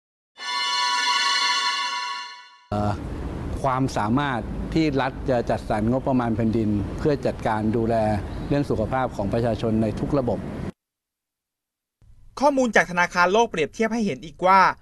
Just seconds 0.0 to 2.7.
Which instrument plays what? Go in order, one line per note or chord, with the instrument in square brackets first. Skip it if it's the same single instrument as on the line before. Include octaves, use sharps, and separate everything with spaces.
[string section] B5 C#6 F6 F#6 A6 C7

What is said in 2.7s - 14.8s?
ความสามารถที่รัฐจะจัดสรรงบประมาณแผ่นดิน เพื่อจัดการดูแลเรื่องสุขภาพของประชาชนในทุกระบบข้อมูลจากธนาคารโลกเปรียบเทียบให้เห็นอีกว่า